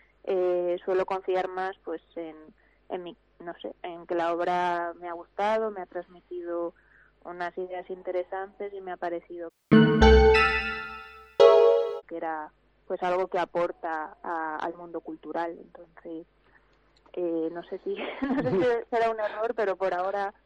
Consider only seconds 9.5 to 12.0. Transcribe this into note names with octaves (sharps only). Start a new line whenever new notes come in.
D#3 A3 F#6
C2 A3 A4 G5 F#6 C#7
E6 F6 A6 B6 D#7 E7
G#4 A#4 C#5 E5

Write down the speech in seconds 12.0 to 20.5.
que era pues algo que aporta a, al mundo cultural. Entonces eh, no sé si no sé si será un error pero por ahora